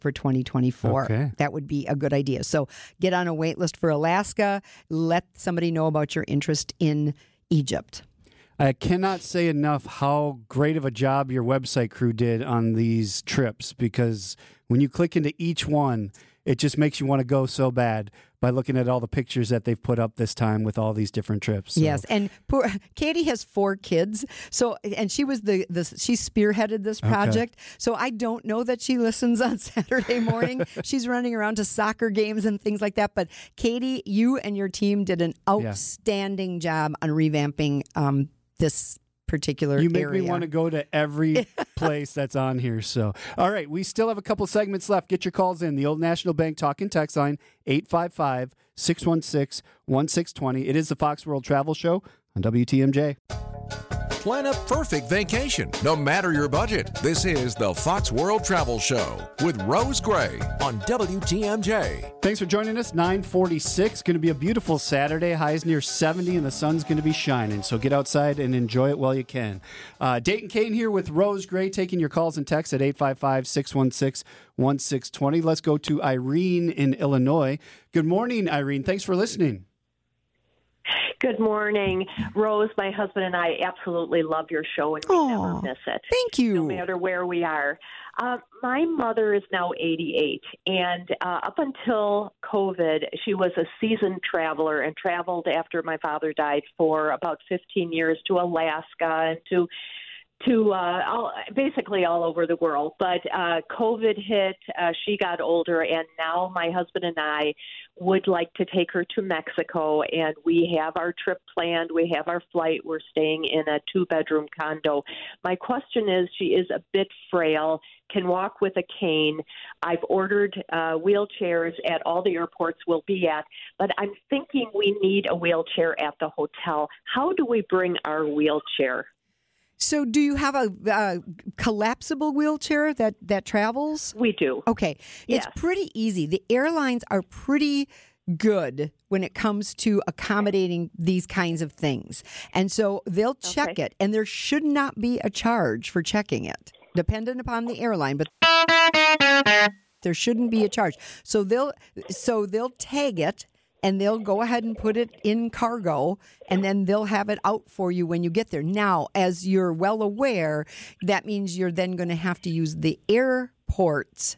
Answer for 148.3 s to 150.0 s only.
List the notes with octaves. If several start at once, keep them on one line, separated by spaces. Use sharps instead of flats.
E4
E4
D#4
C#4
G#3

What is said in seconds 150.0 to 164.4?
there shouldn't be a charge. So they'll so they'll tag it and they'll go ahead and put it in cargo and then they'll have it out for you when you get there. Now, as you're well aware, that means you're then going to have to use the airports,